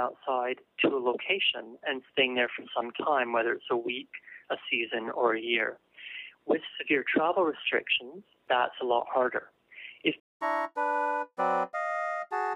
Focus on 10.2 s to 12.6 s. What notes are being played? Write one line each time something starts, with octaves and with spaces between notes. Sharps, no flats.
D4 E4 A#5 C#6
D4 B4
F#3 C4 B4 D5
D#5 F5
F#4 G#4 A5